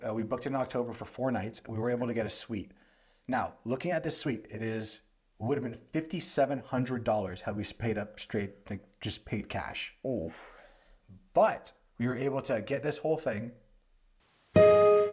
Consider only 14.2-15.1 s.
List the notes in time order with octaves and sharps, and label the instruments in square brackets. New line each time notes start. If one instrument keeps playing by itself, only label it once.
[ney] G#4 [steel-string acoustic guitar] D#5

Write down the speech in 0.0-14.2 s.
Uh, we booked it in October for four nights. We were able to get a suite. Now, looking at this suite, it is would have been fifty seven hundred dollars had we paid up straight, like just paid cash. Ooh. But we were able to get this whole thing